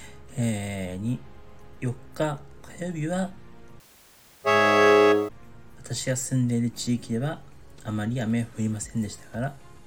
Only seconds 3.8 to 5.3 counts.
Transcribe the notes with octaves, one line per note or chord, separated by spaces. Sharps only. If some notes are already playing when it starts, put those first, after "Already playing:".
G#2 G#4 C#5 E5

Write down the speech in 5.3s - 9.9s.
私が住んでいる地域ではあまり雨降りませんでしたから、